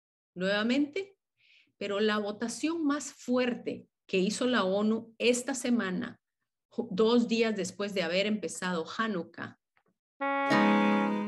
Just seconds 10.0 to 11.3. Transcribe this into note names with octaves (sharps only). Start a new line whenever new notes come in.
C#4
F3 G#3 B3 D#4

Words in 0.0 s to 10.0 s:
nuevamente, pero la votación más fuerte que hizo la ONU esta semana, dos días después de haber empezado Hanukkah,